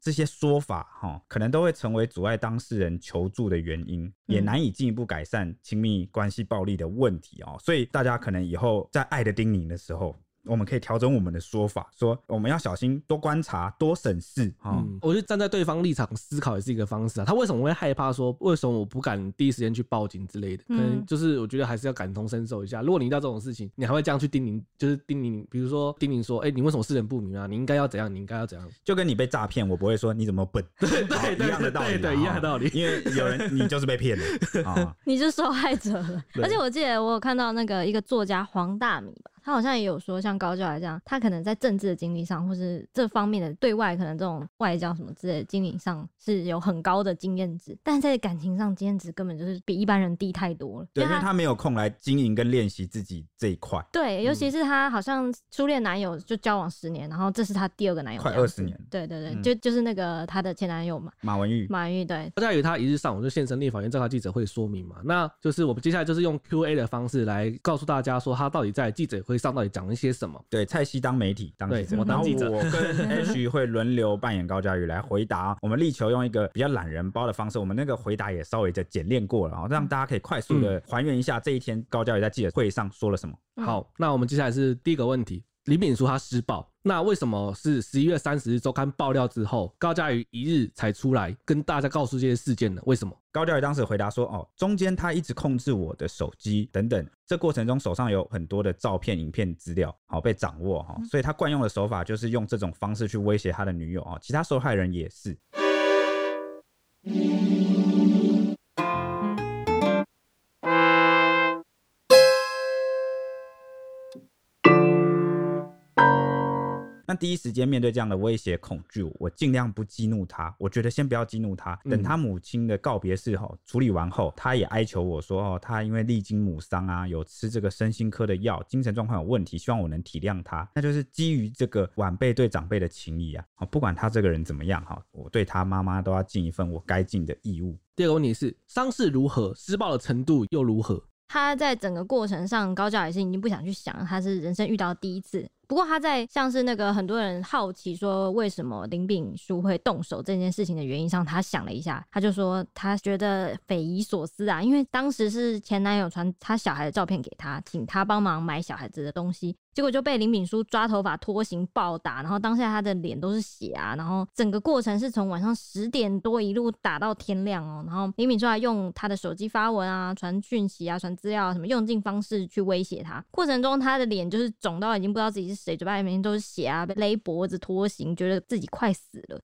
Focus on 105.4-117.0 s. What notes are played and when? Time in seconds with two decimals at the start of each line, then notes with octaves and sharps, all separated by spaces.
105.56 D#4 G4 B4 C#5 D5
107.03 F#3 G3 A3 D4
108.77 A2 F3 F4
108.94 F1
109.21 G#3
109.38 A#1 G#4
109.67 E2 A#3 C4 A4
109.81 F3 G3 C#4 D4
110.67 E3 C5
112.10 C5 E5 G#5
114.64 D3 F3 D6 B6 E7
115.97 F#1 A#5 B5 G6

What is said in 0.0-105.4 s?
这些说法哈，可能都会成为阻碍当事人求助的原因，也难以进一步改善亲密关系暴力的问题哦。所以大家可能以后在爱的叮咛的时候，我们可以调整我们的说法，说我们要小心，多观察，多审视。嗯，我觉得站在对方立场思考也是一个方式啊。他为什么会害怕？说为什么我不敢第一时间去报警之类的？可能就是我觉得还是要感同身受一下。如果你遇到这种事情，你还会这样去叮咛，就是叮咛，比如说叮咛说，哎，你为什么事人不明啊？你应该要怎样？你应该要怎样？就跟你被诈骗，我不会说你怎么笨，对对对，一样的道理， 对一样的道理。因为有人你就是被骗了啊，你是受害者了。而且我记得我有看到那个一个作家黄大米吧。他好像也有说，像高教来讲，他可能在政治的经历上，或是这方面的对外可能这种外交什么之类的经历上是有很高的经验值，但在感情上经验值根本就是比一般人低太多了。对，因为他没有空来经营跟练习自己这一块。对，尤其是他好像初恋男友就交往十年，然后这是他第二个男友，快二十年。对对对，嗯、就就是那个他的前男友嘛，马文玉。马文玉对。高嘉瑜他一日上午就现身立法院召开记者会说明嘛，那就是我们接下来就是用 Q&A 的方式来告诉大家说，他到底在记者会上到底讲了一些。什么？对，蔡西当媒体当记者，然后我跟 H 会轮流扮演高佳宇来回答。我们力求用一个比较懒人包的方式，我们那个回答也稍微的简练过了，然后让大家可以快速的还原一下这一天高佳宇在记者会上说了什么。好，那我们接下来是第一个问题：李敏书他施暴，那为什么是十一月三十日周刊爆料之后，高嘉瑜一日才出来跟大家告诉这些事件呢？为什么？高嘉瑜当时回答说：“哦，中间他一直控制我的手机等等。”这过程中手上有很多的照片、影片资料，好被掌握哈，所以他惯用的手法就是用这种方式去威胁他的女友啊，其他受害人也是。